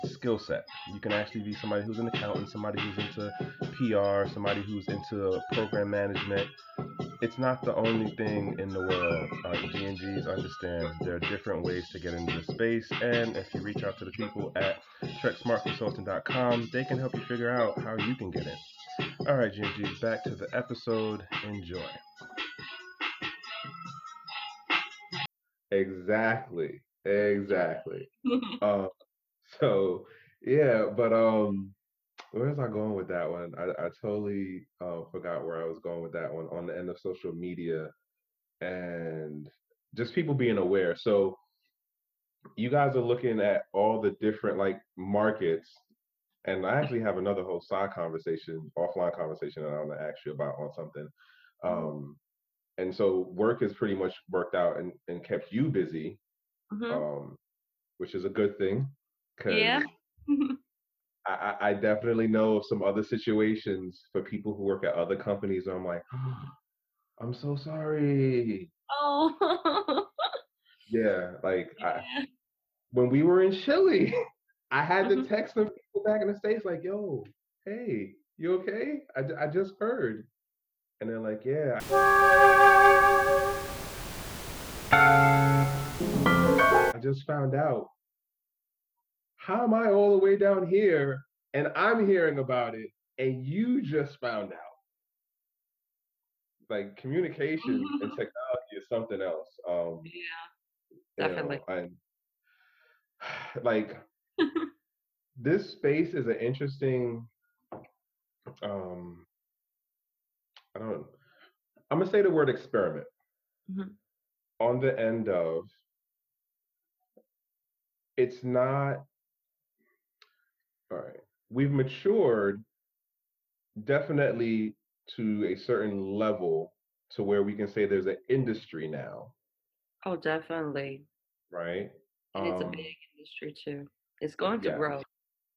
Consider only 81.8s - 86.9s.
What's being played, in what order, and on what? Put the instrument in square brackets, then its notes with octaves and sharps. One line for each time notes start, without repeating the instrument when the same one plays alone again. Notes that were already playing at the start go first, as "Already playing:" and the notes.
[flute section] G4 C#5
[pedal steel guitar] C#3 A4 F5 F#5
[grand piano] F3 G#3
F2 C#3
F2 C4 D6 F6 B6 G7
C#4 A4 B4 C5
D#5 E5 C#6 F#6 G6 C#7
F#4 A4 A#4 C5 G5 G#5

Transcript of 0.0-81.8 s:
skill set you can actually be somebody who's an accountant somebody who's into pr somebody who's into program management it's not the only thing in the world uh, gng's understand there are different ways to get into the space and if you reach out to the people at treksmartconsulting.com they can help you figure out how you can get in all right gng's back to the episode enjoy Exactly. Exactly. Um, so yeah, but um, where was I going with that one? I, I totally uh, forgot where I was going with that one on the end of social media and just people being aware. So you guys are looking at all the different like markets, and I actually have another whole side conversation, offline conversation that I want to ask you about on something. Um, and so work has pretty much worked out and, and kept you busy Mhm. um, which is a good thing because Yeah. I, I definitely know of some other situations for people who work at other companies. Where I'm like, I'm so sorry. oh. Yeah, like I, when we were in Chile, I had to Mhm. text some people back in the states like, "Yo, hey, you okay? I, I just heard," and they're like, "Yeah,